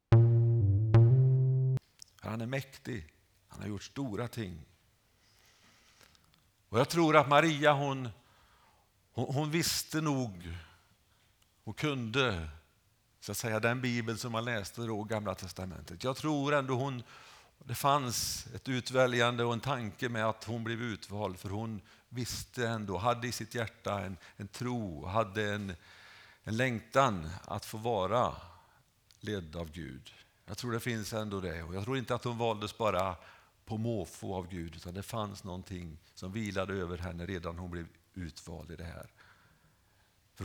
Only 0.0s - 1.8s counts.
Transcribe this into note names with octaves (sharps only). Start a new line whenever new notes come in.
A#2
G2
A2
A#2
C3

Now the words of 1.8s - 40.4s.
Han är mäktig, han har gjort stora ting. Och Jag tror att Maria hon, hon, hon visste nog, och kunde så att säga, den bibel som man läste då, Gamla testamentet. Jag tror ändå hon, det fanns ett utväljande och en tanke med att hon blev utvald för hon visste ändå, hade i sitt hjärta en, en tro, hade en, en längtan att få vara ledd av Gud. Jag tror det finns ändå det och jag tror inte att hon valdes bara på måfå av Gud utan det fanns någonting som vilade över henne redan hon blev utvald i det här. För